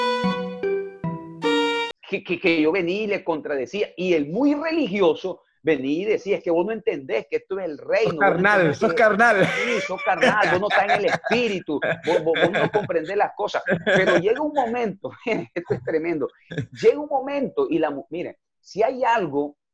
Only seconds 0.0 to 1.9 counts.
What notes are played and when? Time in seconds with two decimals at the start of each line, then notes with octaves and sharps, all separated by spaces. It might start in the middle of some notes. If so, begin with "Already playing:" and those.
Already playing: A#3 B4
0.24 F#3
0.63 G4
1.04 E3
1.43 D4 A#4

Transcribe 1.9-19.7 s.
que, que, que yo venía y le contradecía. Y el muy religioso venía y decía, es que vos no entendés que esto es el reino. Sos carnal, sos carnal. Sí, sos carnal, vos no estás en el espíritu, vos, vos, no comprendés las cosas. Pero llega un momento, esto es tremendo, llega un momento y la, miren, si hay algo